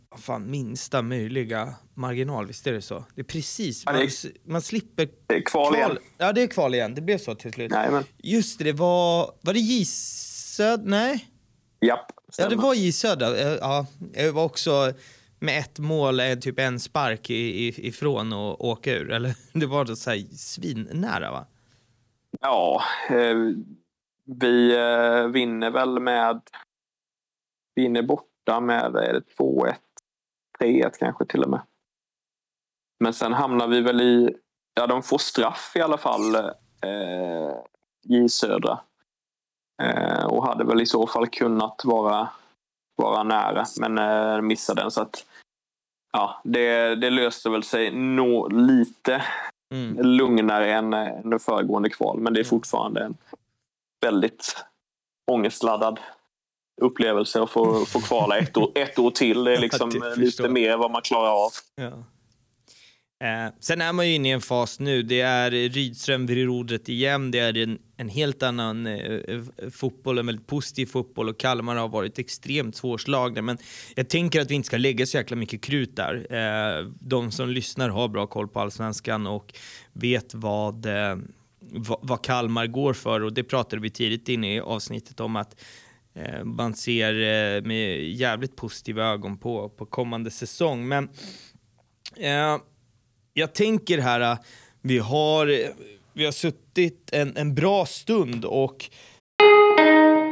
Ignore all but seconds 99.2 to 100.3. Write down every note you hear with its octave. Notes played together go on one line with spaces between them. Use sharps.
G#4
D#4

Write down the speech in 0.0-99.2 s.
fan, minsta möjliga marginal, visst är det så? Det är precis, Ja, man, man slipper Det är kval igen. Ja, det är kval igen. Det blev så till slut. Nej, men, Just det, det var, var det J Söd? Nej? japp, Ja, stämmer. det var J Södra. Eh, Ja, jag var också med ett mål, eh, typ en spark ifrån och åka ur. Eller det var så här svinnära va? Ja, eh, vi vinner väl med... Vinner borta med är det 2-1, 3-1 kanske till och med. Men sen hamnar vi väl i... Ja, de får straff i alla fall, eh, J Södra. Eh, och hade väl i så fall kunnat vara, vara nära, men eh, missade den. Så att, ja, det, det löste väl sig nå, lite Mm. lugnare än, än det föregående kval. Men det är fortfarande en väldigt ångestladdad upplevelse att få, få kvala ett år, ett år till. Det är liksom det förstår lite mer vad man klarar av. Ja. Eh, sen är man ju inne i en fas nu, det är Rydström vid rodret igen, det är en, en helt annan eh, eh, fotboll, en väldigt positiv fotboll och Kalmar har varit extremt svårslagna. Men jag tänker att vi inte ska lägga så jäkla mycket krut där. Eh, de som lyssnar har bra koll på allsvenskan och vet vad, eh, vad, Kalmar går för och det pratade vi tidigt in i avsnittet om att eh, Eh, man ser eh, med jävligt positiva ögon på, på kommande säsong. Men Eh, jag tänker här, eh, vi har, vi har suttit en, en bra stund och